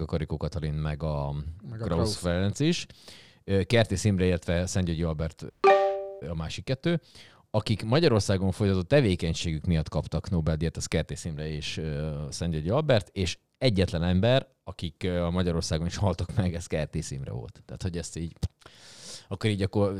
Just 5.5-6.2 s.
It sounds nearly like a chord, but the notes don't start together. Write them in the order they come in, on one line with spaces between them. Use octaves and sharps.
G4 G5 D5